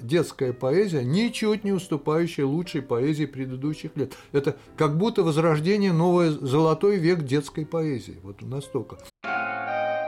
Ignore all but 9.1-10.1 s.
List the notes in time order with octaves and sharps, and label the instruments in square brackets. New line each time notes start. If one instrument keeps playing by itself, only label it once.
[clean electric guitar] A2 C4 C#4 [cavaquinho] F5 F#5
[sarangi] D#5 [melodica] G5